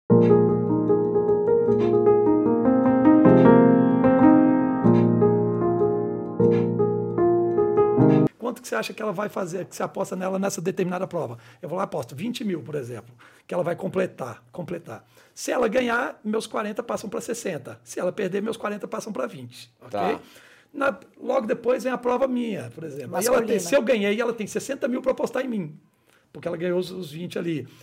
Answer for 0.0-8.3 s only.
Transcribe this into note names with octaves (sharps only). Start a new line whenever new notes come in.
A#2 F3 G#3 A#4
G#4
G#4
D#4
G#4
G#4
G#4
A#4
A#2 G#3 G#4
F4
G#4
G#4
D#4
A#3
C4
C4
D#4
C3 F3 G#3 C4
A#3
C4
C4
D#4
A#2 F3 G#3
G#4
F4
G#4
A#2 F3 G#3 A#4
G#4
F4
G#4
G#4
C3 D#3 G#3